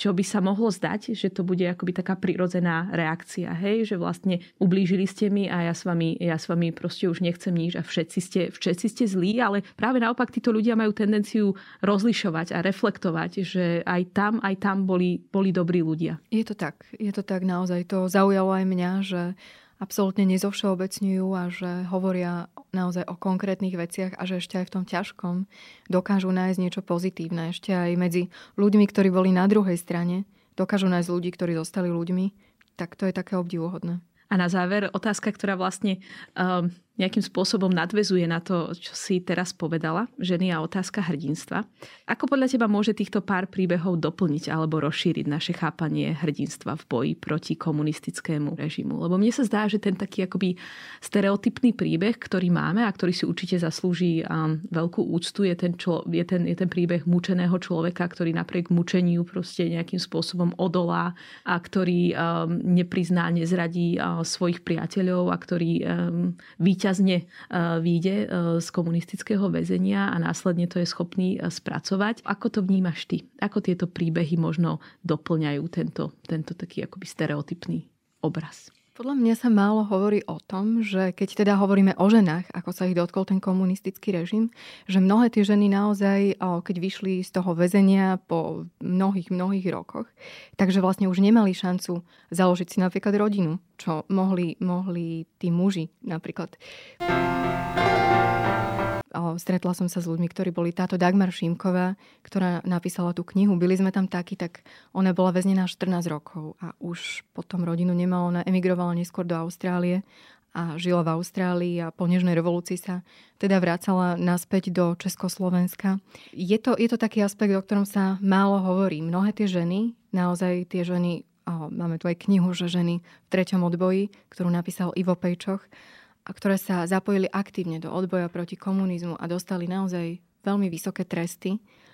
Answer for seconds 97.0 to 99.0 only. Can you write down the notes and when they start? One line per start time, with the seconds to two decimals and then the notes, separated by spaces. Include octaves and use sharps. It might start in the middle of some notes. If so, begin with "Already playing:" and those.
Already playing: F4
97.08 C3 F3
97.43 C3 F3
97.76 A#2 F3 F4
97.86 G4
97.96 F4
98.11 A#2 F3
98.44 A2 G3
98.78 A2 G3